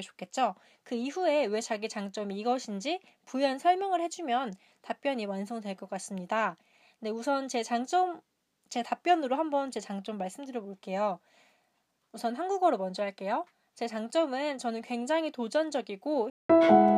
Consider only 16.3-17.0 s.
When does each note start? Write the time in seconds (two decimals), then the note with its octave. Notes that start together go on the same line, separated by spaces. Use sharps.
16.49 E4 E5
16.69 G#3 F#5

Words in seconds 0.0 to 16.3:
좋겠죠? 그 이후에 왜 자기 장점이 이것인지 부연 설명을 해주면 답변이 완성될 것 같습니다. 네, 우선 제 장점, 제 답변으로 한번 제 장점 말씀드려 볼게요. 우선 한국어로 먼저 할게요. 제 장점은 저는 굉장히 도전적이고